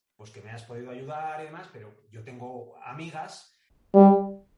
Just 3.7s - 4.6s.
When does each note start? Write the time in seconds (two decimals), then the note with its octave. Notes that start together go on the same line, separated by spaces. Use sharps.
3.94 G3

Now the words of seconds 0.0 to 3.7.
pues que me has podido ayudar y demás, pero yo tengo amigas